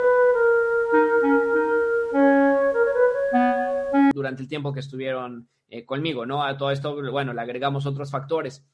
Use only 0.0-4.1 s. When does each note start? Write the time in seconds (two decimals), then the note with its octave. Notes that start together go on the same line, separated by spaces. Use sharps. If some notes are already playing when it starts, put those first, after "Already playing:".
Already playing: B4
0.34 A#4
0.93 D#4
1.23 C#4
1.54 D#4
2.14 C#4 C#5
2.73 A#4
2.85 C#5
2.94 B4
3.10 B4
3.13 C#5
3.33 B3
3.94 C#4